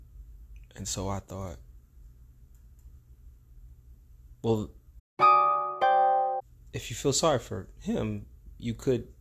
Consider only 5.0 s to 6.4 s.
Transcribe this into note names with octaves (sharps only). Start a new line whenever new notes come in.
F#4 D5 G#5 D6 D#6
C5 D5 G5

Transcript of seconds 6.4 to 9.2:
if you feel sorry for him, you could